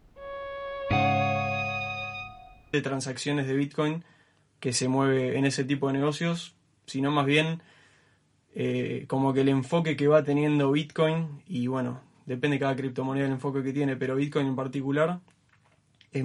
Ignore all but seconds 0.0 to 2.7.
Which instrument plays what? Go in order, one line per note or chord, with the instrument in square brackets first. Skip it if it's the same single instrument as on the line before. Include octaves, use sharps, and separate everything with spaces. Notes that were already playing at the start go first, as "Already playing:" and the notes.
[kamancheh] C#5
[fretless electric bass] G#2 C#3 [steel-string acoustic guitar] F5 F#5 [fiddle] D#6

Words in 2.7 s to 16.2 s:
de transacciones de Bitcoin que se mueve en ese tipo de negocios, sino más bien eh, como que el enfoque que va teniendo Bitcoin, y bueno, depende de cada criptomoneda el enfoque que tiene, pero Bitcoin en particular, es